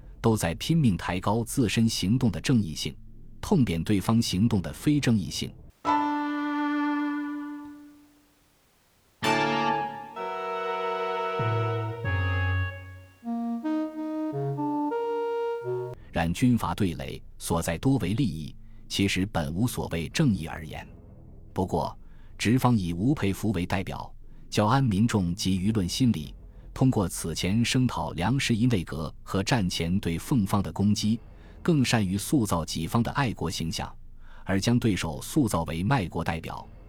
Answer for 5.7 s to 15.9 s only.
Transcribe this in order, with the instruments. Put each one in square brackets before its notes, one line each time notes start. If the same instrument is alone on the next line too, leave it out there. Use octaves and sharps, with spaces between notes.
[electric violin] D4 [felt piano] A5 B5 E6
[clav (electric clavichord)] D2 A2 [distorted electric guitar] A#3 [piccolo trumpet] G#5 [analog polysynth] A5
[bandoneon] F#3 [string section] A#4 [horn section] B4 E5 F#5
[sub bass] A2
[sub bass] F#2 [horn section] C4 G#4 [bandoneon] C#5
[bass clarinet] A#3
D#4
D#4
C#3
D4
A#4
B2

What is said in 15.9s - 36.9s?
然军阀对垒所在多为利益，其实本无所谓正义而言。不过，直方以吴佩孚为代表，教安民众及舆论心理，通过此前声讨梁士一内阁和战前对奉方的攻击，更善于塑造己方的爱国形象。而将对手塑造为卖国代表，